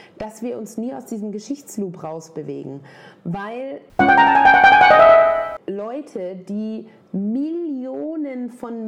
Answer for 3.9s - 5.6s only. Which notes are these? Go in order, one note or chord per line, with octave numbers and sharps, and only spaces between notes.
G#3 C#4 F4 F#5
G5
A#5
A5
G#5
G5
F#5
G5
G#5
F#5
D#5
E5
E5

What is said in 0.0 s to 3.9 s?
dass wir uns nie aus diesem Geschichtsloop rausbewegen. Weil